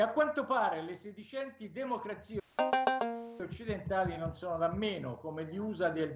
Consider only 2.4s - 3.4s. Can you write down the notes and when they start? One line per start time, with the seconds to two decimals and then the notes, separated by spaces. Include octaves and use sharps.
2.59 C4 D#4
2.73 C4
2.87 C4
3.01 A#3